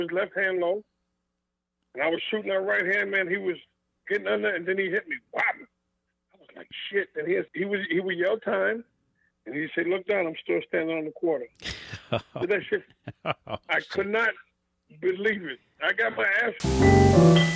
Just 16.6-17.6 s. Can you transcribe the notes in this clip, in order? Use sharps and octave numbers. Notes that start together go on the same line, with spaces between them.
C2
F#1 C#3 G#3 G4 B6
E3 F#3 F4 C#5 D5
B6 G7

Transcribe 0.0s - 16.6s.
his left hand low. And I was shooting that right hand, man. He was getting under, and then he hit me. Wow. Like, shit. And he has, he was he would yell time, and he said, "Look down. I'm still standing on the quarter." Did that shit. Oh, I could not believe it. I got my ass